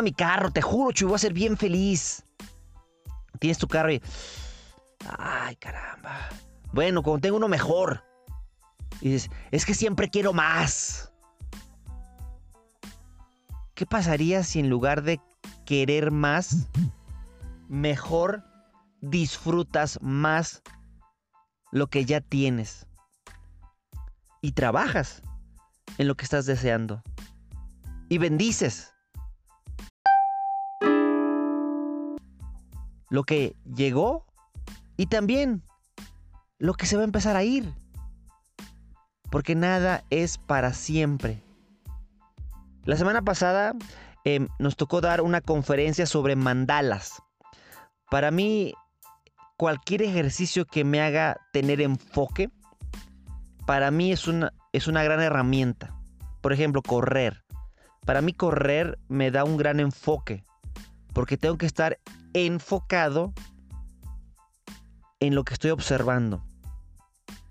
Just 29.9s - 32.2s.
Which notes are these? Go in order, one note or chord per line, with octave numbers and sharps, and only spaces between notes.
G5
D4 E4 G#4